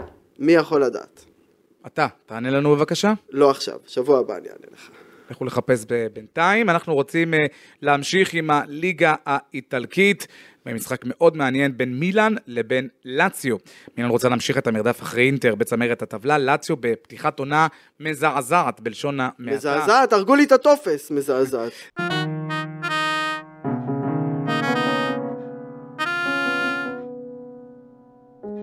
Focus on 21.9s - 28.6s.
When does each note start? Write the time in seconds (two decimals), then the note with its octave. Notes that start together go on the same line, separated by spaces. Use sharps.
21.98 F3 F4
22.10 D#3 F#4
22.49 D#4
22.83 F4
22.89 D#4
23.64 C#3
23.68 B2
23.87 C#3
24.03 C#3
24.07 D#3
24.47 A#3 D#4
24.61 C#4
24.67 B3
24.75 D#4
24.86 C#4
25.07 B3
25.99 D#4
26.06 F4
26.25 C#4
26.45 B3
26.60 C#4
26.66 B3
26.85 B3
28.43 G#3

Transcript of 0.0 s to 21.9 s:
מי יכול לדעת? אתה, תענה לנו בבקשה. לא עכשיו, שבוע הבא אני אענה לך. לכו לחפש בינתיים. אנחנו רוצים אה, להמשיך עם הליגה האיטלקית, במשחק מאוד מעניין בין מילאן לבין לאציו. מילאן רוצה להמשיך את המרדף אחרי אינטר בצמרת הטבלה, לאציו בפתיחת עונה מזעזעת בלשון המעטה. מזעזעת, הרגו לי את הטופס, מזעזעת.